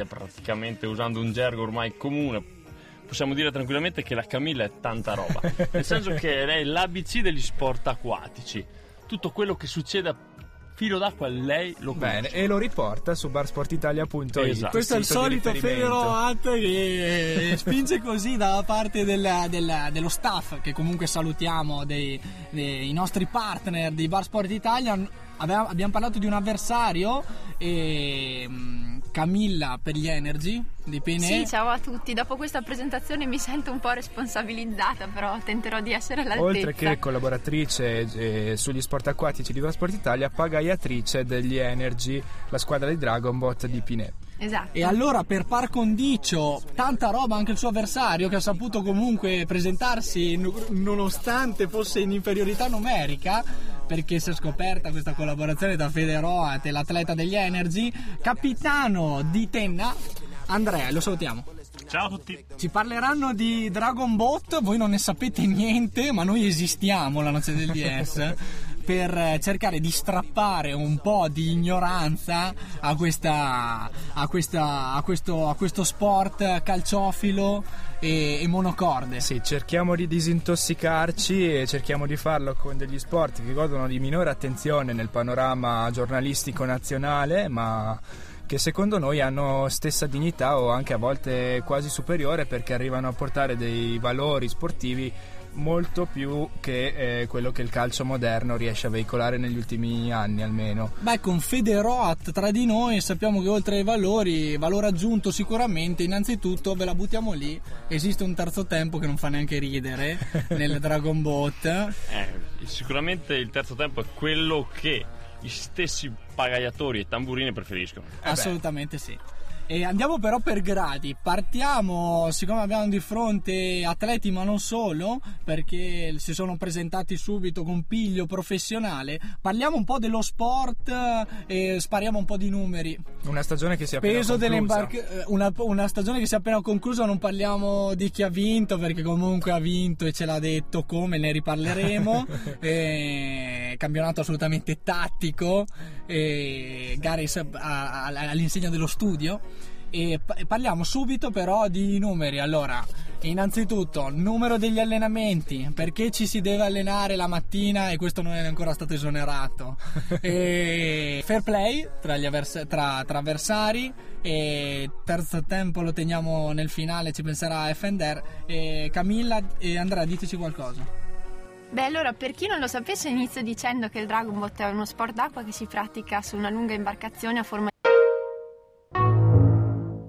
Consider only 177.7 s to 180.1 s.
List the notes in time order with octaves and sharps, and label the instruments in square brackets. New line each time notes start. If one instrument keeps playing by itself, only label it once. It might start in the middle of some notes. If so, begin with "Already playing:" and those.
[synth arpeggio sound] A#4 C5 D#5
[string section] A1 [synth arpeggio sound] F#4
[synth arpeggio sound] F#2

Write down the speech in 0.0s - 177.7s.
praticamente usando un gergo ormai comune. Possiamo dire tranquillamente che la Camilla è tanta roba, nel senso che lei è l'ABC degli sport acquatici. Tutto quello che succede filo d'acqua lei lo conosce. Bene, e lo riporta su barsportitalia.it. Esatto. Questo è il solito riferimento. Federoat che spinge così da parte della- della- dello staff, che comunque salutiamo, dei, dei nostri partner di Bar Sport Italia. Aveva- abbiamo parlato di un avversario, e, mm, Camilla per gli Energy di Pene. Sì, ciao a tutti. Dopo questa presentazione mi sento un po' responsabilizzata, però tenterò di essere all'altezza. Oltre che collaboratrice eh, sugli sport acquatici di Sport Italia, pagaiatrice degli Energy, la squadra di Dragon Bot di Pinè. Esatto. E allora per par condicio, tanta roba anche il suo avversario che ha saputo comunque presentarsi nonostante fosse in inferiorità numerica, perché si è scoperta questa collaborazione tra Federoat e l'atleta degli Energy, capitano di Tenna, Andrea, lo salutiamo. Ciao a tutti. Ci parleranno di Dragon Bot, voi non ne sapete niente, ma noi esistiamo la noce del DS per eh, cercare di strappare un po' di ignoranza a, questa, a, questa, a, questo, a questo sport calciofilo e, e monocorde. Sì, cerchiamo di disintossicarci e cerchiamo di farlo con degli sport che godono di minore attenzione nel panorama giornalistico nazionale, ma che secondo noi hanno stessa dignità o anche a volte quasi superiore perché arrivano a portare dei valori sportivi molto più che eh, quello che il calcio moderno riesce a veicolare negli ultimi anni almeno. Beh, con Federoat tra di noi sappiamo che oltre ai valori, valore aggiunto sicuramente, innanzitutto ve la buttiamo lì, esiste un terzo tempo che non fa neanche ridere nel Dragon Bot. Eh, sicuramente il terzo tempo è quello che gli stessi pagaiatori e tamburini preferiscono. Assolutamente sì. E andiamo però per gradi, partiamo, siccome abbiamo di fronte atleti ma non solo, perché si sono presentati subito con piglio professionale, parliamo un po' dello sport e spariamo un po' di numeri. Una stagione che si è appena Peso conclusa. dell'imbarcazione, una, una stagione che si è appena conclusa, non parliamo di chi ha vinto perché comunque ha vinto e ce l'ha detto come, ne riparleremo. E, campionato assolutamente tattico, e gare all'insegna dello studio. E pa- parliamo subito però di numeri. Allora, innanzitutto, numero degli allenamenti, perché ci si deve allenare la mattina e questo non è ancora stato esonerato. e fair play tra, gli avvers- tra- tra avversari e terzo tempo lo teniamo nel finale, ci penserà Fender. E Camilla e Andrea, diteci qualcosa. Beh, allora, per chi non lo sapesse, inizio dicendo che il Dragon Boat è uno sport d'acqua che si pratica su una lunga imbarcazione a forma